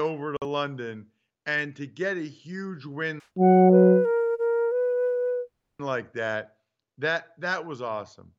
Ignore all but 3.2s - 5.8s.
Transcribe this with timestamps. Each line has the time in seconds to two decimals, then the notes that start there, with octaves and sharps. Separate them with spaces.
3.39 F#3 F#5
3.72 B4
4.05 A#4
4.39 A#4
4.72 B4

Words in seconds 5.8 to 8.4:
like that, that that was awesome.